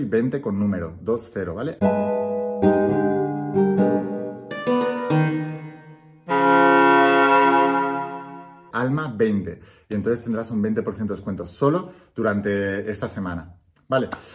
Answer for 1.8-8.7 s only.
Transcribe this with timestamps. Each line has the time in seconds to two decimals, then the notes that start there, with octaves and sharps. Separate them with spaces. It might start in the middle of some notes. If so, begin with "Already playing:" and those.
1.81 G#3 B4 C#5 E5 A5
2.62 G#3 D#4 G4
2.89 D3 G#3 G4
3.54 G3 G4 A#4
3.77 B2 G#3 A3 D4 G4 A#4
4.51 D5
4.67 B3
4.81 A#4
5.10 D#3
6.28 C#3 F3